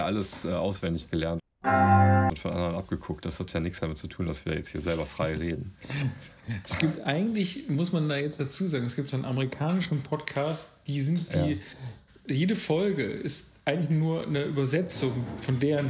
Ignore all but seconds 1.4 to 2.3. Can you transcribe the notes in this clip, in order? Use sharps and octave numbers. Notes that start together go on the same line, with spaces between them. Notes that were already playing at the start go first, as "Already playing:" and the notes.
G2 C3 C4 F4